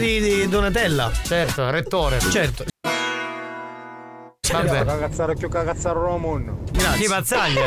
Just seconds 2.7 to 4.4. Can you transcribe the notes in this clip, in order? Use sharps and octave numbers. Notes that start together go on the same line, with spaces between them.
B2 A#3 E4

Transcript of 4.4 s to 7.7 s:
Vabbè. Cagazzaro più cagazzaro Romon. Chi Mazzaglia?